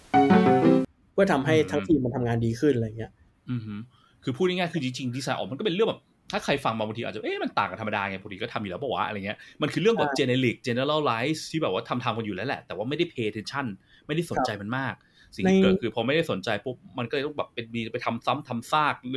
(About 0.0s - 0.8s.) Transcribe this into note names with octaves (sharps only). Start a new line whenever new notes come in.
C#3 F#5
F#3 A3
C3
E3 G3 C4